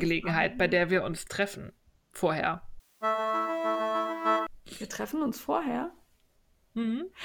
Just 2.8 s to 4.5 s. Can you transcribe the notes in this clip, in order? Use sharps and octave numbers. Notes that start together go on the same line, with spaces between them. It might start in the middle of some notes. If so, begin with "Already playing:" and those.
A3 E5
A3
E4
E4
A3
A3
E4
E4
A3 E5